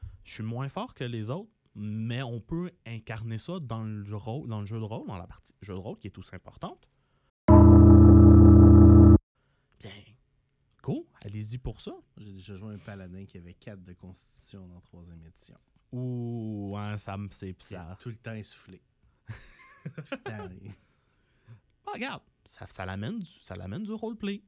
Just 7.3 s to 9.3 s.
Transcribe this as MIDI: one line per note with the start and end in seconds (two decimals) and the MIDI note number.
7.48 9.16 40
7.48 9.16 45
7.48 9.16 56
7.48 9.16 62
7.48 9.16 64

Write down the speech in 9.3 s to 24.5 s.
bien, go, allez-y pour ça. J'ai déjà joué un paladin qui avait 4 de constitution dans la troisième édition. Ou, ouais, ça me. C'est ça. tout le temps essoufflé. regarde, ça, l'amène du, roleplay.